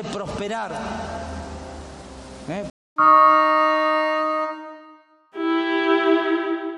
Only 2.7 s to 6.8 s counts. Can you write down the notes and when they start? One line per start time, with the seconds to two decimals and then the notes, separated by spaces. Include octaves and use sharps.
2.98 D#4 C#6 D#6 F6
5.37 E4 G4